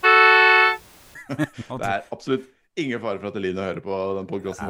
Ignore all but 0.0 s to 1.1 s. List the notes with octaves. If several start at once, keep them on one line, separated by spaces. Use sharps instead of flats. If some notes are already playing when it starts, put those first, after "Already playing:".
F#4 A4